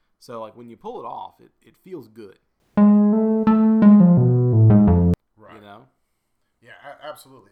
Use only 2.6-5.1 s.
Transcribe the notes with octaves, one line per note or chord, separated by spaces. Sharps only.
G#3
A3
A3
G#3
F3
B2
A2
G#2
F2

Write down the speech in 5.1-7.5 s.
Right. You know? Yeah, a- absolutely.